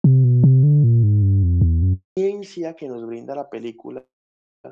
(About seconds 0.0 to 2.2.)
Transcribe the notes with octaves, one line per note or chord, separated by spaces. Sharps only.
C3
B2
C3
D3
A#2
G#2
G2
F2
E2
F#2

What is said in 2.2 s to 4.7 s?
que nos brinda la película,